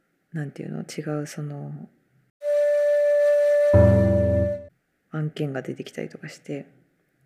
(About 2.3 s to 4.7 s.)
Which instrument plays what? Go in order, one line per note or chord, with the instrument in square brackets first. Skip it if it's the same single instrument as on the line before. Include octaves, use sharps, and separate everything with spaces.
[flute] D5
[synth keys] F2 A2 G3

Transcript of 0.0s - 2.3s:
なんていうの違うその